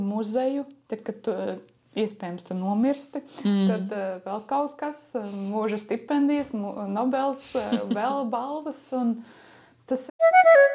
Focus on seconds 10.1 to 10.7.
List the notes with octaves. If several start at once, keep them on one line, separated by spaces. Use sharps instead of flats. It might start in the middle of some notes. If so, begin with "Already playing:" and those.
E5
F#5
E5
C#5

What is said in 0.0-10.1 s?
muzeju, tad, kad tu iespējams tu nomirsti, mm. tad uh, vēl kaut kas, uh, mūža stipendijas, Nobels, vēl balvas, tas